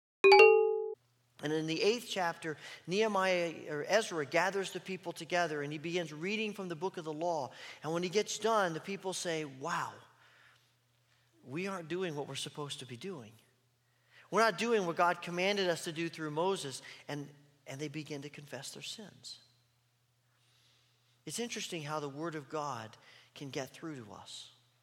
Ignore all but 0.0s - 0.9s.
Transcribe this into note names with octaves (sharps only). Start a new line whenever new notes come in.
G4
G#5
A4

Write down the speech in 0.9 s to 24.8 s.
And in the eighth chapter, Nehemiah or Ezra gathers the people together and he begins reading from the book of the law. And when he gets done, the people say, Wow, we aren't doing what we're supposed to be doing. We're not doing what God commanded us to do through Moses. And, and they begin to confess their sins. It's interesting how the Word of God can get through to us.